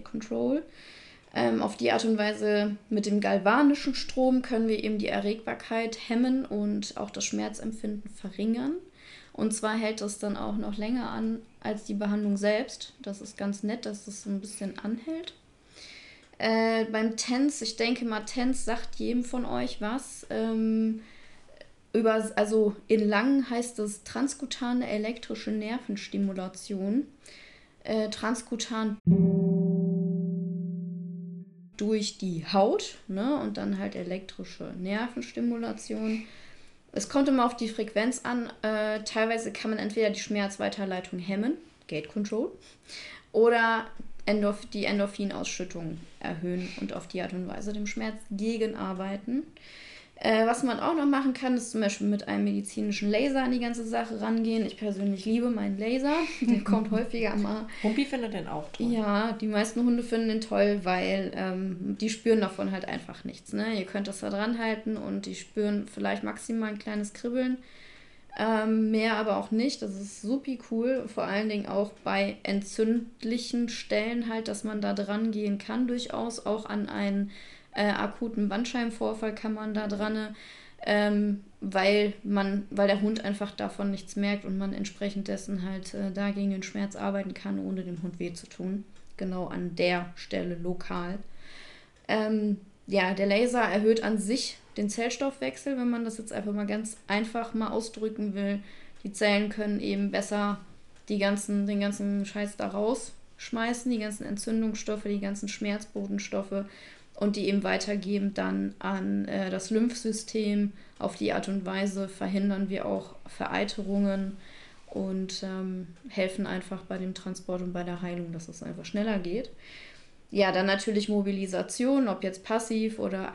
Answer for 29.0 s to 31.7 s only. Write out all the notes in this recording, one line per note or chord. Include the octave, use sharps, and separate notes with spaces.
F3 G3